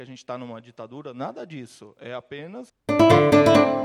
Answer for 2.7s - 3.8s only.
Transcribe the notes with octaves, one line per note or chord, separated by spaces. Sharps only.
D4
E4
D3 F3 F4
D3 D4
E4
C4 D4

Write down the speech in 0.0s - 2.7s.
a gente está numa ditadura, nada disso. É apenas